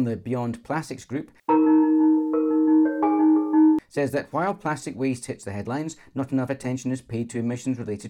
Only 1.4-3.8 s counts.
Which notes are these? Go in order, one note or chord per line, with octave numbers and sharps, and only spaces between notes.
D#4 A#4 A#5
D#4
D#4
D#4
A#4
A#4
D#4
D#4
C#5
G#4 G#5
D#4
G#4
D#4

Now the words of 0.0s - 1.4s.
the Beyond Plastics Group